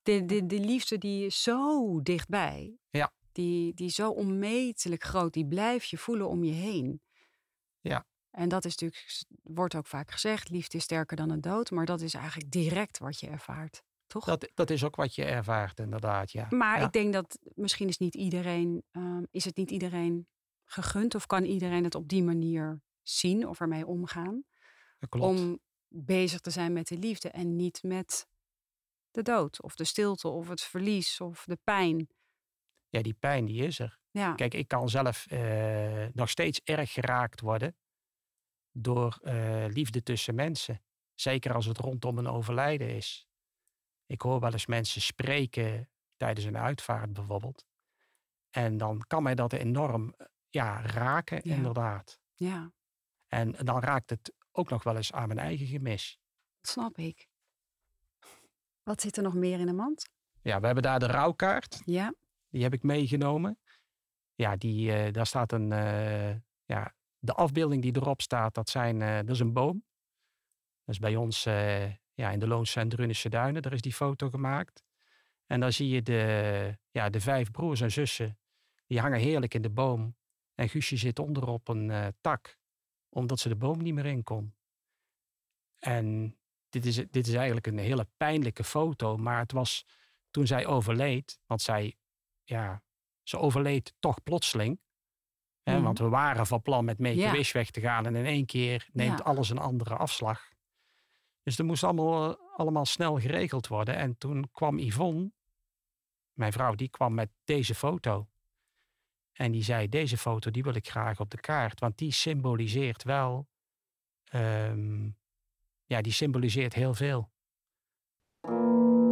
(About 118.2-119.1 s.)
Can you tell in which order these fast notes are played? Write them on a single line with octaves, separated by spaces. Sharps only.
E3 A#2 A#3